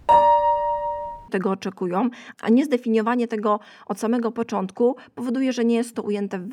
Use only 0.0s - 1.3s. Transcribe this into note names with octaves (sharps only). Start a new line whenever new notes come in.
D5 A#5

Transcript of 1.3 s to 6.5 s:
tego oczekują, a niezdefiniowanie tego od samego początku powoduje, że nie jest to ujęte w